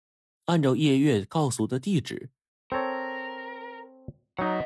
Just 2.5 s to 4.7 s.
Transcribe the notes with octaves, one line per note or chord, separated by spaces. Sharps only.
C4 A4 A#4 C#5
F#3 D#4 D#5 F#5